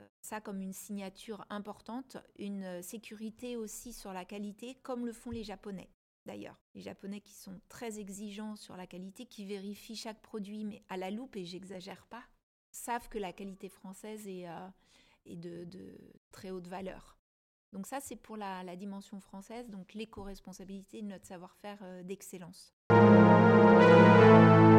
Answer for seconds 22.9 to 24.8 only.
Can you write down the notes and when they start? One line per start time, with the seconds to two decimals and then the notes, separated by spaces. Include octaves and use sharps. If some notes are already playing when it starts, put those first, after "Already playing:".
Already playing: A2 F3 G#3 A#4
23.78 B4
24.17 A2 E3 A3 A4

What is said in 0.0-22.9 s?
ça comme une signature importante, une sécurité aussi sur la qualité, comme le font les Japonais. D'ailleurs, les Japonais qui sont très exigeants sur la qualité, qui vérifient chaque produit, mais à la loupe, et j'exagère pas, savent que la qualité française est, de, très haute valeur. Donc ça, c'est pour la, dimension française, donc l'éco-responsabilité de notre savoir-faire d'excellence,